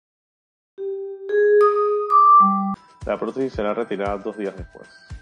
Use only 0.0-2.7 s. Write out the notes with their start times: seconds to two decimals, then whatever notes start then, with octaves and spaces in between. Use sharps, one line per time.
0.78 G4
1.29 G#4
1.61 D#6
2.10 D6
2.40 G3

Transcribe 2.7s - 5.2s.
La prótesis será retirada dos días después.